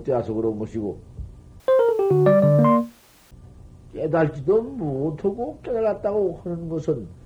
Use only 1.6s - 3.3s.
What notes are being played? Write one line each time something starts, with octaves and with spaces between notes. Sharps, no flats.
C5
A#4
A4
G4
D3 F#4
G3 D5
D3 D5
A#3
C6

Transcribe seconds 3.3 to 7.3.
깨달지도 못하고 깨달았다고 하는 것은